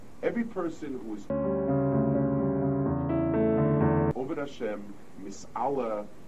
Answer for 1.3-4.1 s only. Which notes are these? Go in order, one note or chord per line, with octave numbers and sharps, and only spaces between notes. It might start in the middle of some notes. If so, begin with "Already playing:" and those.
Already playing: D2 C#4
G3
C#3
D2
C#4
G3
C#3
E2
E4
A3
D3
E2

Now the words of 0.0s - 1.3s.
Every person who is